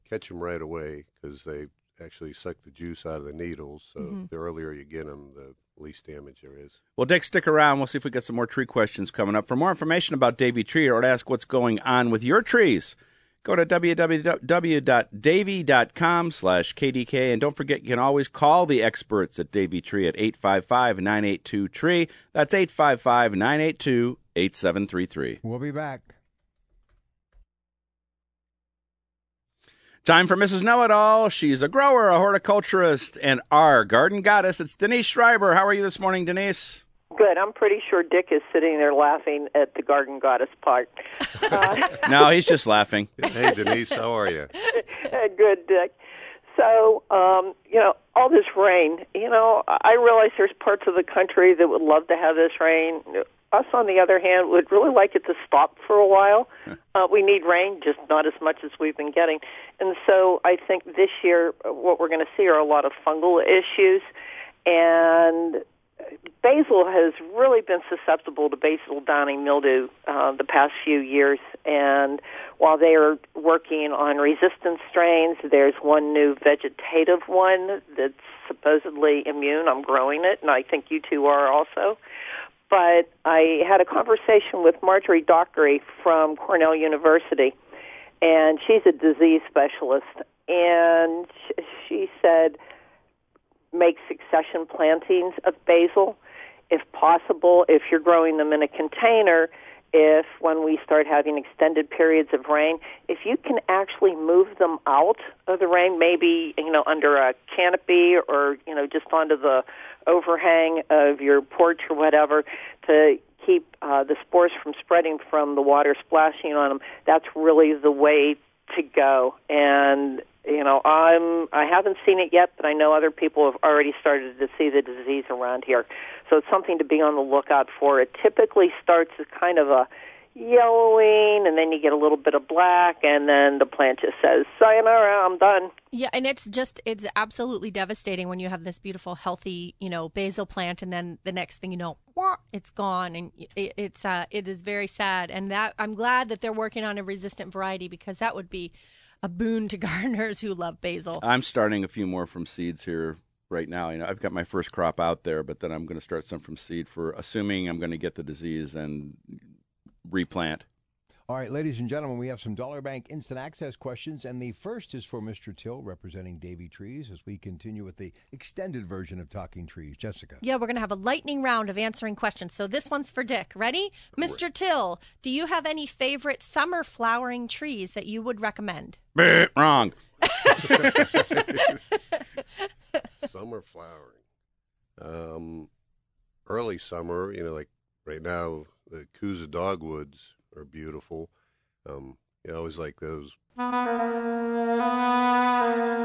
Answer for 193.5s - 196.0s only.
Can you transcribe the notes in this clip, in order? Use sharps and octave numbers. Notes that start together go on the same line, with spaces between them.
B3
B3
A#3
A#3
B3
A#3